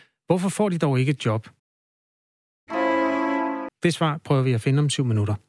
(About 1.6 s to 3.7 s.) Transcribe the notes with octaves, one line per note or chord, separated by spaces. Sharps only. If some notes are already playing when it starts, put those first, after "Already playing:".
F3 A3 C#4 E4